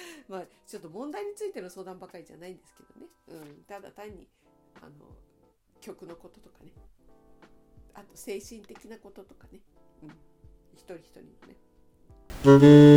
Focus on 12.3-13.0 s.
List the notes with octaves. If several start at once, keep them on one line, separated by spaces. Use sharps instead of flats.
C#3
D3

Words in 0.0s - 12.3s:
まあちょっと問題についての相談ばかりじゃないんですけどね、うん、ただ単にあの曲のこととかね。あと精神的なこととかね、うん、一人一人のね。